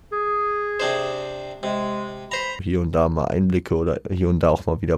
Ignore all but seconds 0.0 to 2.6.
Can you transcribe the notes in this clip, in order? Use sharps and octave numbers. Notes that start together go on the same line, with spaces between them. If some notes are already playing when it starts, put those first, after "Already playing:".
G#4
C3 D4 C5
C3 G#3
C5 A#5 B5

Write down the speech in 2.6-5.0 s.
hier und da mal Einblicke oder hier und da auch mal wieder